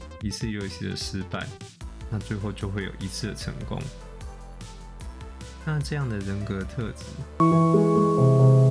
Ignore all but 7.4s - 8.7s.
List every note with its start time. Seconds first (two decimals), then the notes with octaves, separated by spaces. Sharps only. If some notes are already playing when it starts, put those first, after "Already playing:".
Already playing: E3 C#6
7.52 E3
7.74 G#3
7.96 G#3
8.18 C3
8.39 C3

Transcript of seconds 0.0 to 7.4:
一次又一次的失败，那最后就会有一次的成功。那这样的人格特质